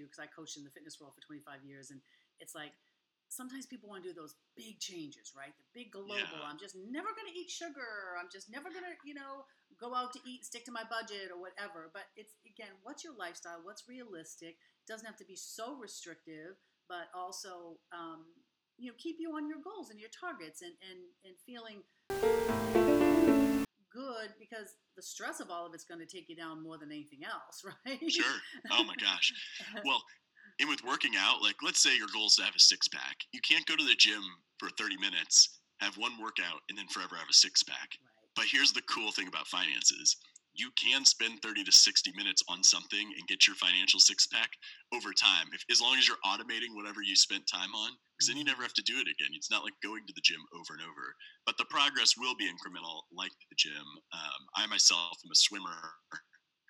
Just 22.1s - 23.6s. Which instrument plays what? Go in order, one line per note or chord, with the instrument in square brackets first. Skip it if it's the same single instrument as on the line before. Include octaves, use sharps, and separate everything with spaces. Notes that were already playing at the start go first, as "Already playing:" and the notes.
Already playing: [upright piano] G4
[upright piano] A#3 [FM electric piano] A4
[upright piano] A2
[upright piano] A3 [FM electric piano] F4
[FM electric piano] D4
[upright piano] D4 [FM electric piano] F4
[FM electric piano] E4
[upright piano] A3 [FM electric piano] C#4